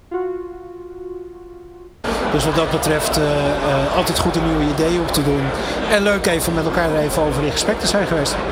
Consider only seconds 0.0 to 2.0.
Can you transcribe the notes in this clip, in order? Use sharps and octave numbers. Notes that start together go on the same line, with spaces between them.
F4 F#4